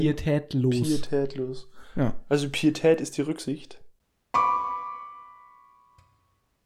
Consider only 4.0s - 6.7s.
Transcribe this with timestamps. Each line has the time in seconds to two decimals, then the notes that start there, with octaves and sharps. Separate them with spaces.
4.34 B5 C#6 D6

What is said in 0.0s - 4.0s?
pietätlos. Pietätlos. Ja, Also Pietät ist die Rücksicht.